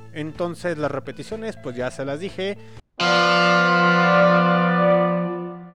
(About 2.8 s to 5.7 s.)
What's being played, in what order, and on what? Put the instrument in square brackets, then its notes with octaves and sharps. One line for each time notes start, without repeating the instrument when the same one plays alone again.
[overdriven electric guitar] F3 [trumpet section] B3 D5 [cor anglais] F4